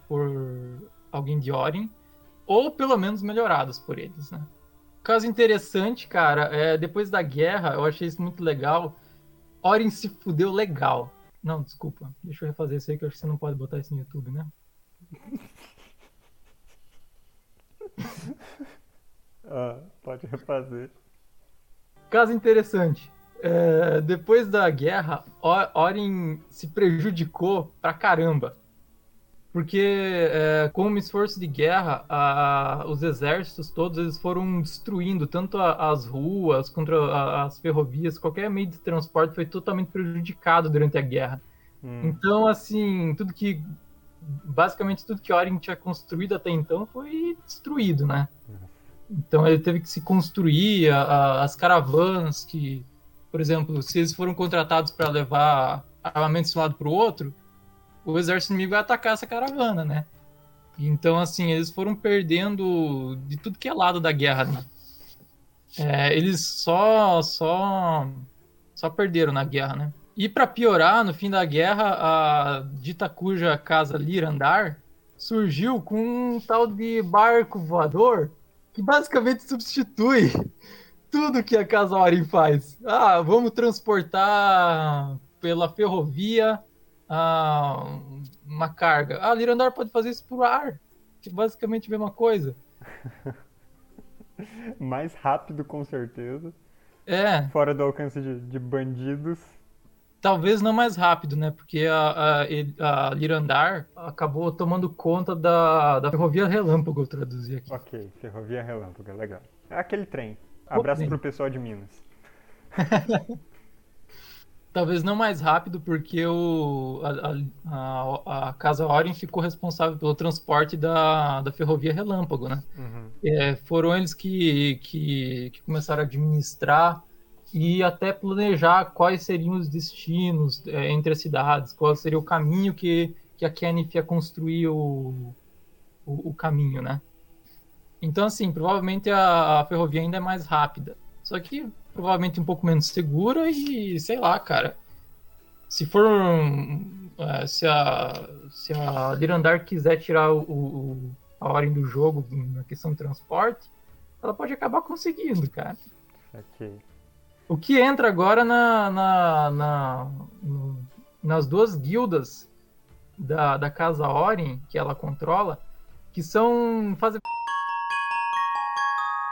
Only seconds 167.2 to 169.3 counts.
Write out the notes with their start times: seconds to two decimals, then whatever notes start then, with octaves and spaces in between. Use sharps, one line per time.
167.25 A#5
167.47 C#6 G#6 F#7
167.69 A#5
167.90 C#6 G#6 D#7 F#7
168.11 A#5
168.33 C#6 A#6
168.55 G#5
168.77 C#6 G#6
168.98 D#6